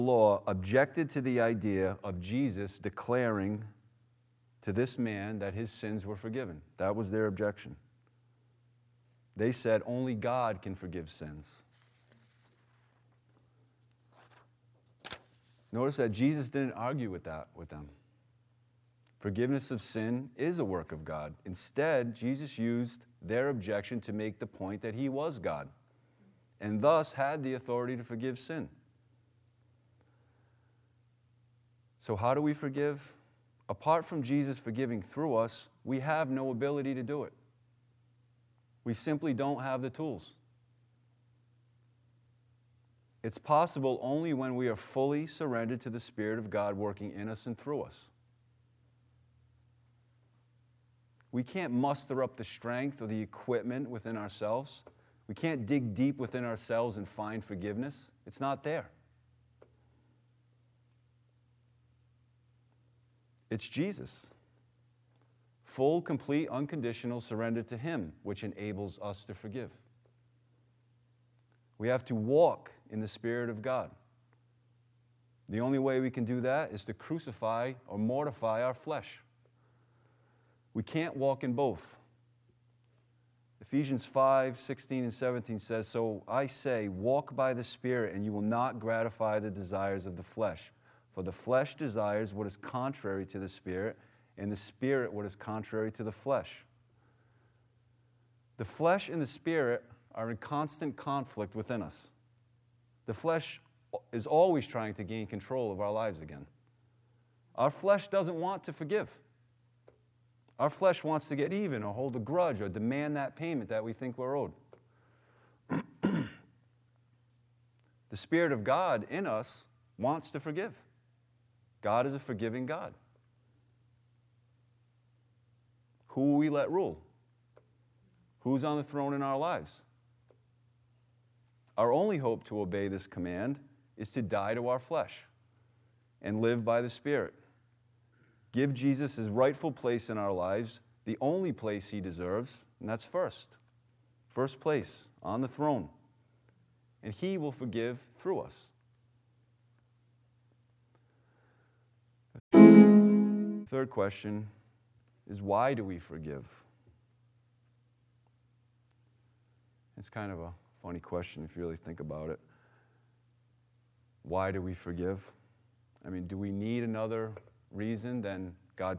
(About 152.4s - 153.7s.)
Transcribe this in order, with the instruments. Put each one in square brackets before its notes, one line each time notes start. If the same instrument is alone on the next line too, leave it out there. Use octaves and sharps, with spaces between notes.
[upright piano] E3 A3 C4 E4 [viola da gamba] G#3